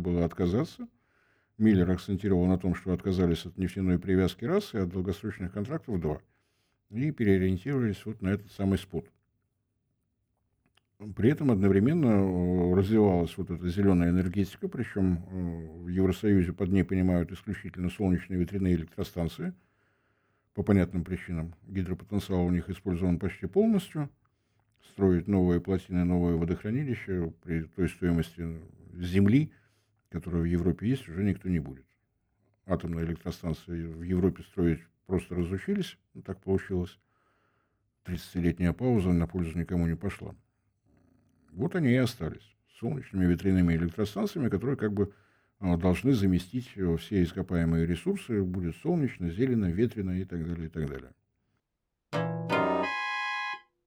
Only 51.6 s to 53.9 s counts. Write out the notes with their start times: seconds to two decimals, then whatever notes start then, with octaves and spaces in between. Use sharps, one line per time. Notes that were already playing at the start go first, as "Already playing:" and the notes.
52.13 A#2 E3
52.49 F#2 G3 B3 D#4 F4
52.83 G#5 B5 C6